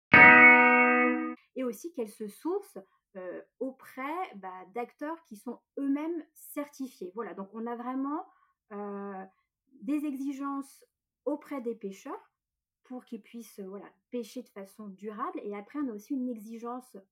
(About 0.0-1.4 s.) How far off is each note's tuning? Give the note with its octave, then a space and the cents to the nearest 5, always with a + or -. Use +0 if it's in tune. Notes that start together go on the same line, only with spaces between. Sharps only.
B3 +0 D#4 +25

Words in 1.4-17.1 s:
et aussi qu'elle se source euh, auprès bah, d'acteurs qui sont eux-mêmes certifiés. Voilà, donc on a vraiment euh, des exigences auprès des pêcheurs pour qu'ils puissent voilà, pêcher de façon durable, et après on a aussi une exigence